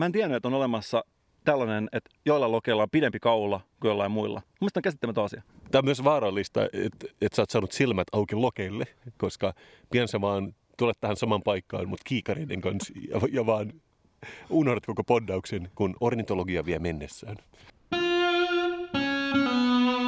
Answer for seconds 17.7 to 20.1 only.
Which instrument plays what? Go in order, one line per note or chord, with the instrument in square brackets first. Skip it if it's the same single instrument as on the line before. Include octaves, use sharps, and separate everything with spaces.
[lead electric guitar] F4
C#4
C#4
B3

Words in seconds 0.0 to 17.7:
Mä en tiennyt, että on olemassa tällainen, että joilla lokeilla on pidempi kaula kuin jollain muilla. Mielestäni on käsittämätön asia. Tämä on myös vaarallista, että, että sä oot saanut silmät auki lokeille, koska pian sä vaan tulet tähän saman paikkaan, mutta kiikareiden kanssa ja, ja vaan unohdat koko poddauksen, kun ornitologia vie mennessään.